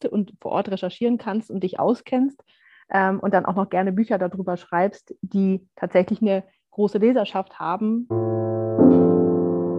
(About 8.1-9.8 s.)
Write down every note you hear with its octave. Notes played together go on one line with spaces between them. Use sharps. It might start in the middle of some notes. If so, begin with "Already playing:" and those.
Already playing: A2 A3 F4
G2 F3 C4 A4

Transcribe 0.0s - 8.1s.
und vor Ort recherchieren kannst und dich auskennst ähm, und dann auch noch gerne Bücher darüber schreibst, die tatsächlich eine große Leserschaft haben,